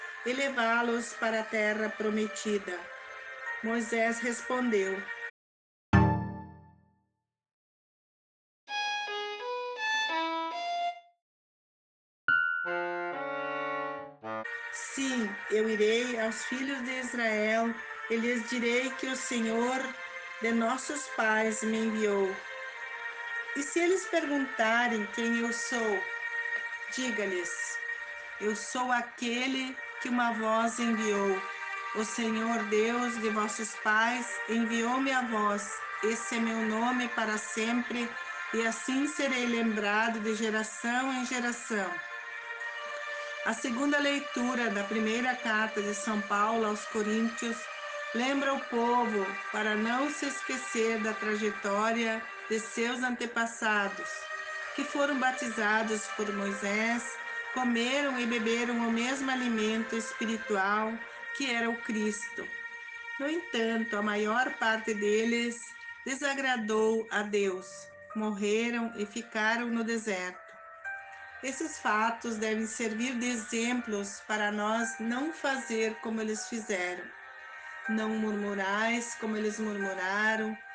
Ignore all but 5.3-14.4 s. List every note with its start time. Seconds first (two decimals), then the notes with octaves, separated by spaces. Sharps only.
5.93 F2 A#2 D#3 G3 A5
8.70 G#5
9.11 G#4
9.43 B4
9.79 A5
10.12 E4
10.54 F5
12.28 F6 F#6
12.66 F3
13.12 D3 C#4
14.23 A2